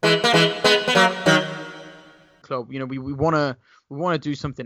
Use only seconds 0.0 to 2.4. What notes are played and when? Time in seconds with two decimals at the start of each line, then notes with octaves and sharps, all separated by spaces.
0.03 E3 G#3
0.24 A#3
0.34 E3 G#3
0.64 G#3 B3
0.88 B3
0.95 F#3 A#3
1.26 D#3 F#3